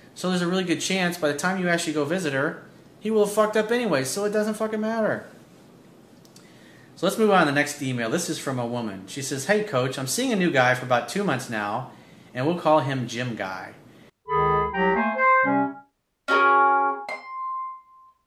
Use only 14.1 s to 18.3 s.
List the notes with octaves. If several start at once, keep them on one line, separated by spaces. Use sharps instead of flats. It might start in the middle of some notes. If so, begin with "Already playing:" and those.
C#2 D#3 G#4 A4 B5
C2 F#3 G4 G5 A#5
A3 A#3 C5 G#5
C5
C3 G3 C#4
C#4 F#4 G#4 A#4
C6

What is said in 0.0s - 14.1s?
So there's a really good chance by the time you actually go visit her, he will have fucked up anyway, so it doesn't fucking matter. So let's move on to the next email. This is from a woman. She says, Hey coach, I'm seeing a new guy for about two months now, and we'll call him Jim Guy.